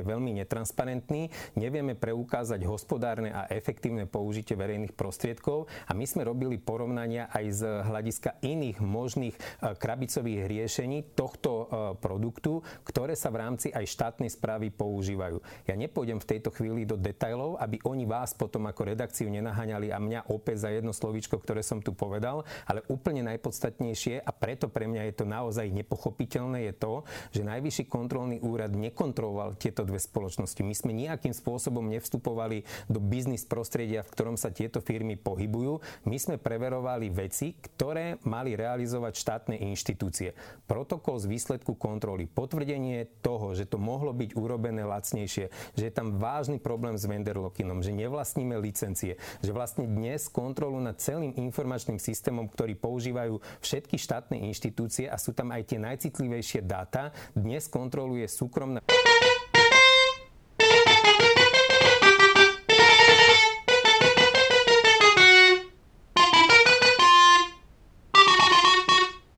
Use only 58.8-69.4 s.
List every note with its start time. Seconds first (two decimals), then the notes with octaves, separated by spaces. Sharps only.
58.89 B4
59.06 A#4
59.22 B4
59.55 A#4
59.72 C5
60.60 A4
60.71 A#4
60.87 A4
61.04 G#4
61.20 A#4
61.37 B4
61.54 C5
61.70 C5
61.82 C5
61.87 B4
62.03 G4
62.19 G4
62.36 G4
62.69 A4
62.79 A#4
62.89 A4
63.00 A#4
63.09 A4
63.19 A#4
63.29 A4
63.68 B4
63.85 A4
64.02 B4
64.18 B4
64.35 C5
64.51 B4
64.68 A#4
64.84 A4
65.01 G#4
65.17 F#4
66.17 F4
66.33 E4
66.50 A#4
66.66 B4
66.82 B4
66.99 F4
68.15 G4
68.28 F#4
68.40 F#4
68.52 F4
68.65 F#4
68.89 F#4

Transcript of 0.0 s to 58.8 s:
veľmi netransparentný, nevieme preukázať hospodárne a efektívne použitie verejných prostriedkov a my sme robili porovnania aj z hľadiska iných možných e, krabicových riešení tohto e, produktu, ktoré sa v rámci aj štátnej správy používajú. Ja nepôjdem v tejto chvíli do detajlov, aby oni vás potom ako redakciu nenaháňali a mňa opäť za jedno slovíčko, ktoré som tu povedal, ale úplne najpodstatnejšie a preto pre mňa je to naozaj nepochopiteľné je to, že Najvyšší kontrolný úrad nekontroloval tieto dve spoločnosti. My sme nejakým spôsobom nevstupovali do biznis prostredia, v ktorom sa tieto firmy pohybujú. My sme pre preverovali veci, ktoré mali realizovať štátne inštitúcie. Protokol z výsledku kontroly, potvrdenie toho, že to mohlo byť urobené lacnejšie, že je tam vážny problém s vendorlockinom, že nevlastníme licencie, že vlastne dnes kontrolu nad celým informačným systémom, ktorý používajú všetky štátne inštitúcie a sú tam aj tie najcitlivejšie dáta, dnes kontroluje súkromná